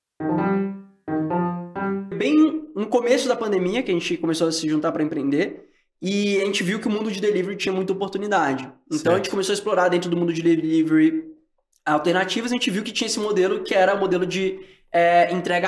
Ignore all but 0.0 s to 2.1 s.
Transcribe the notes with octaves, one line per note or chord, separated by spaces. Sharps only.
D#3
F3
G3
D#3
F3
G3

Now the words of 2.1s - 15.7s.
bem no começo da pandemia que a gente começou a se juntar para empreender. E a gente viu que o mundo de delivery tinha muita oportunidade. Então certo. a gente começou a explorar dentro do mundo de delivery alternativas. A gente viu que tinha esse modelo que era o modelo de é, entrega